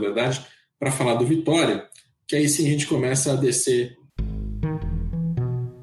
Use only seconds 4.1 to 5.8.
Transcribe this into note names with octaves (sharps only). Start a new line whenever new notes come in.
G#1
D#3
E1
E3
B2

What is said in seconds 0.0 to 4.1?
verdade, para falar do Vitória, que aí sim a gente começa a descer,